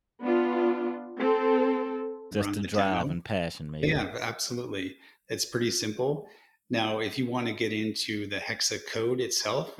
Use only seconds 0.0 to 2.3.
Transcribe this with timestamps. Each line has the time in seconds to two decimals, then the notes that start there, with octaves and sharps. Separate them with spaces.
0.21 B3 D4 F4
1.19 C4 A4